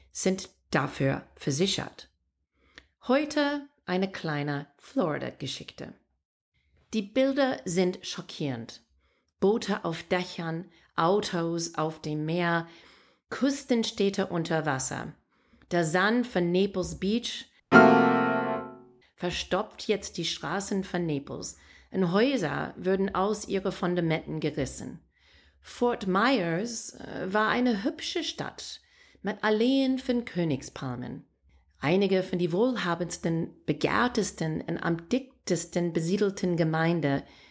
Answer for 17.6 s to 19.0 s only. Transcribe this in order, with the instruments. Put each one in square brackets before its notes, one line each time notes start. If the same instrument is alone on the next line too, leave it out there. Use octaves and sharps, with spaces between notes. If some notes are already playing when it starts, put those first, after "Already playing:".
[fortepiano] C3 F3 A3 A#3 F#4 F6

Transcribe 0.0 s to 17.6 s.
sind dafür versichert. Heute eine kleine Florida-Geschichte. Die Bilder sind schockierend. Boote auf Dächern, Autos auf dem Meer, Küstenstädte unter Wasser. Der Sand von Naples Beach